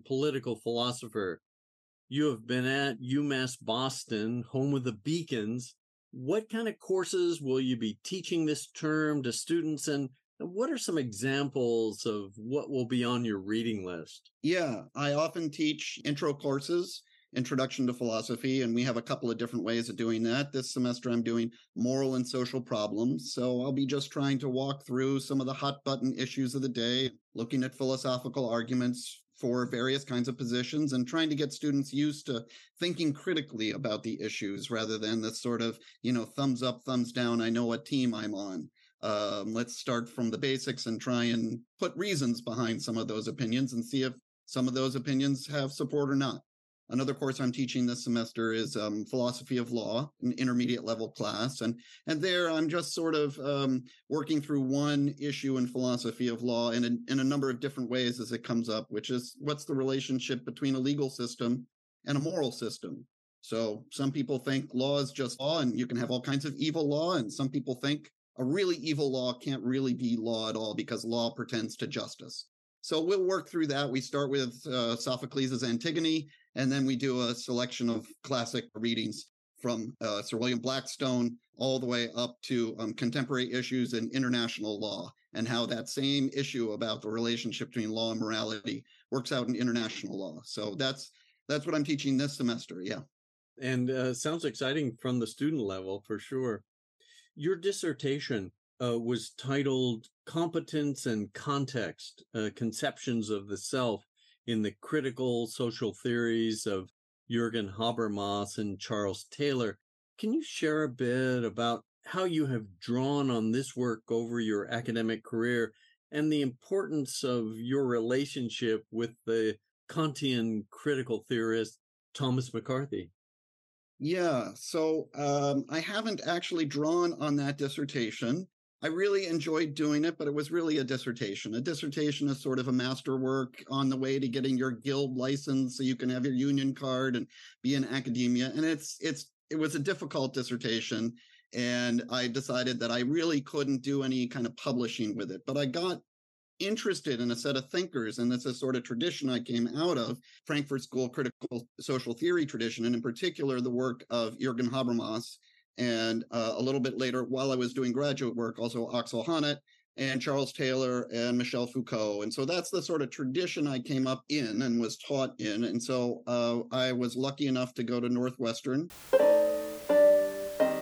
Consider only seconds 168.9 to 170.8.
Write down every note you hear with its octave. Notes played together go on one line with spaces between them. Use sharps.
C5
A3 D#4 D5
G3 D4 D5
D#3 G3 C4 D#5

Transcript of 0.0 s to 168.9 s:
political philosopher. You have been at UMass Boston, home of the Beacons, what kind of courses will you be teaching this term to students and what are some examples of what will be on your reading list? Yeah, I often teach intro courses, introduction to philosophy, and we have a couple of different ways of doing that. This semester, I'm doing moral and social problems. So I'll be just trying to walk through some of the hot button issues of the day, looking at philosophical arguments for various kinds of positions and trying to get students used to thinking critically about the issues rather than the sort of, you know, thumbs up, thumbs down, I know what team I'm on. Um, let's start from the basics and try and put reasons behind some of those opinions and see if some of those opinions have support or not. Another course I'm teaching this semester is um, philosophy of law, an intermediate level class, and and there I'm just sort of um, working through one issue in philosophy of law in a, in a number of different ways as it comes up, which is what's the relationship between a legal system and a moral system. So some people think law is just law, and you can have all kinds of evil law, and some people think a really evil law can't really be law at all because law pretends to justice. So we'll work through that. We start with uh, Sophocles' Antigone, and then we do a selection of classic readings from uh, Sir William Blackstone all the way up to um, contemporary issues in international law and how that same issue about the relationship between law and morality works out in international law. So that's that's what I'm teaching this semester. Yeah, and uh, sounds exciting from the student level for sure. Your dissertation uh, was titled "Competence and Context: uh, Conceptions of the Self in the Critical Social Theories of Jürgen Habermas and Charles Taylor. Can you share a bit about how you have drawn on this work over your academic career and the importance of your relationship with the Kantian critical theorist Thomas McCarthy? Yeah, so um, I haven't actually drawn on that dissertation. I really enjoyed doing it, but it was really a dissertation. A dissertation is sort of a masterwork on the way to getting your guild license so you can have your union card and be in academia. And it's it's it was a difficult dissertation. And I decided that I really couldn't do any kind of publishing with it. But I got interested in a set of thinkers, and that's a sort of tradition I came out of Frankfurt School critical social theory tradition, and in particular the work of Jürgen Habermas and uh, a little bit later, while I was doing graduate work, also Axel Honneth and Charles Taylor and Michel Foucault. And so that's the sort of tradition I came up in and was taught in. And so uh, I was lucky enough to go to Northwestern